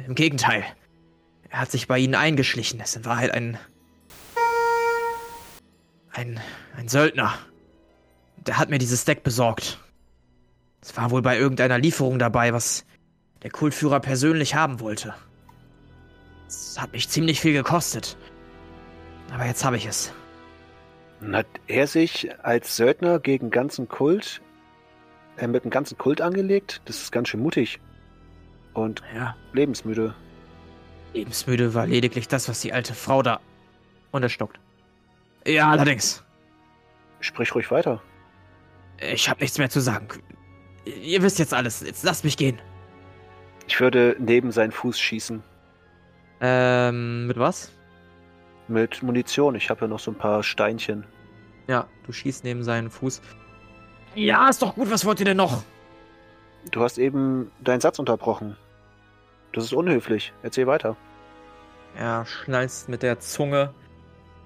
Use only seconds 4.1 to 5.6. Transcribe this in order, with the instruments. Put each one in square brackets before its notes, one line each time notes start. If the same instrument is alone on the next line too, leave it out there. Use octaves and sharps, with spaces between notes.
[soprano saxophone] A#4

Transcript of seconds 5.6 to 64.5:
ein, ein Söldner. Der hat mir dieses Deck besorgt. Es war wohl bei irgendeiner Lieferung dabei, was der Kultführer persönlich haben wollte. Es hat mich ziemlich viel gekostet. Aber jetzt habe ich es. Hat er sich als Söldner gegen ganzen Kult, äh, mit dem ganzen Kult angelegt? Das ist ganz schön mutig. Und ja. lebensmüde. Lebensmüde war lediglich das, was die alte Frau da. Und er stockt. Ja, allerdings. Sprich ruhig weiter. Ich habe nichts mehr zu sagen. Ihr wisst jetzt alles. Jetzt lasst mich gehen. Ich würde neben seinen Fuß schießen. Ähm, mit was? Mit Munition. Ich habe ja noch so ein paar Steinchen. Ja, du schießt neben seinen Fuß. Ja, ist doch gut. Was wollt ihr denn noch? Du hast eben deinen Satz unterbrochen. Das ist unhöflich. Erzähl weiter. Er schnalzt mit der Zunge.